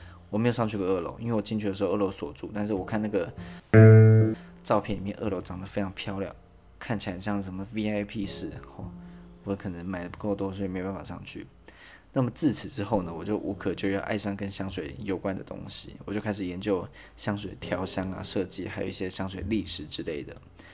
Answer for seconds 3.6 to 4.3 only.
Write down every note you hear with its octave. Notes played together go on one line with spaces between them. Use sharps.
A2